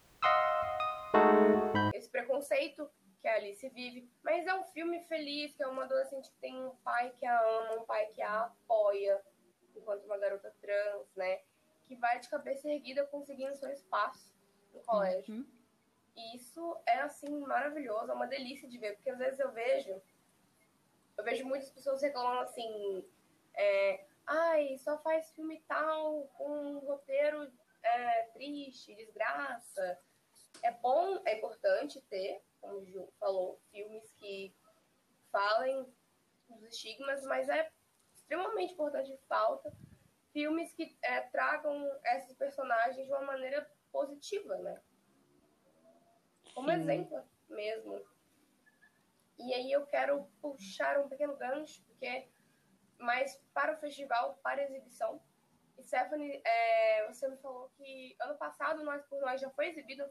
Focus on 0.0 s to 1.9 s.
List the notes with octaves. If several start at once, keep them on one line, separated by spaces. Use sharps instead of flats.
D#5 F5 F#5 C6 D#6 E6
D#6
G#3 A3 D#4 F#4 A4
G#2 B5 G6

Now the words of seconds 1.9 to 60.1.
esse preconceito que a Alice vive, mas é um filme feliz, que é uma adolescente que tem um pai que a ama, um pai que a apoia, enquanto uma garota trans, né? Que vai de cabeça erguida conseguindo seu espaço no colégio. Uhum. E isso é, assim, maravilhoso, é uma delícia de ver, porque às vezes eu vejo, eu vejo muitas pessoas reclamando assim, é, ai, só faz filme tal, com um roteiro é, triste, desgraça. É bom, é importante ter, como o Ju falou, filmes que falem dos estigmas, mas é extremamente importante falta filmes que é, tragam esses personagens de uma maneira positiva, né? Como Sim. exemplo mesmo. E aí eu quero puxar um pequeno gancho, porque mais para o festival, para a exibição. E Stephanie, é, você me falou que ano passado Nós por Nós já foi exibido no